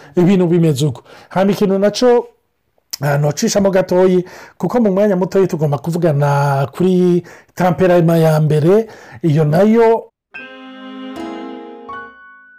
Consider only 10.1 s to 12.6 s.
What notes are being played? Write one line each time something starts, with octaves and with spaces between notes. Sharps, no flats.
G#3 C4 G6 D#7 E7
A#3 E4 G#4
C#6 F#6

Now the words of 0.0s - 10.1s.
ibintu bimeze uko hano ikintu na cyo ahantu hacishamo gatoya kuko mu mwanya mutoya tugomba kuvugana kuri tamperama ya mbere iyo na yo